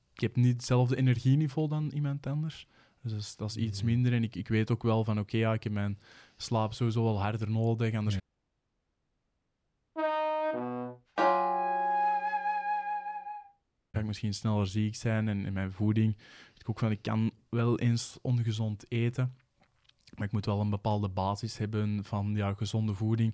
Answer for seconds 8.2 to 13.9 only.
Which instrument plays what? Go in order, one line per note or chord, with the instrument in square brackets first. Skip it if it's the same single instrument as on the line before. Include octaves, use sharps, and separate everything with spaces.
[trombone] D#4
B2
[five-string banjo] F#3 F4 G4 [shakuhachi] G#5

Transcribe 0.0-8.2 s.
ik heb niet hetzelfde energieniveau dan iemand anders. Dus dat is, is iets minder. En ik, ik weet ook wel van, oké, okay, ja, ik heb mijn slaap sowieso wel harder nodig, anders ja.